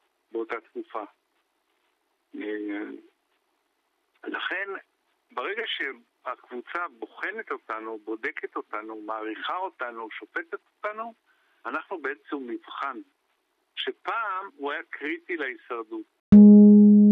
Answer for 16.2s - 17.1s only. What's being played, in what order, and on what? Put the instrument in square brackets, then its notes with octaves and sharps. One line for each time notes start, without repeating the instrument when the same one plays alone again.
[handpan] G#3